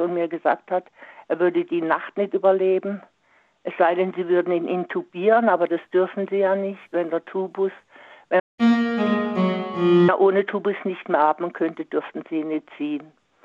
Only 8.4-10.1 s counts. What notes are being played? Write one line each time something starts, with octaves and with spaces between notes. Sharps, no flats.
A#3
G#3
F#3
F3